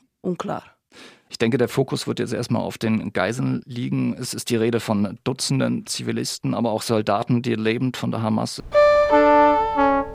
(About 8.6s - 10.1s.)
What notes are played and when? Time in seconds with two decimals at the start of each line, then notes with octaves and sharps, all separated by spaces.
8.73 D5
9.12 D4 A4
9.77 C#4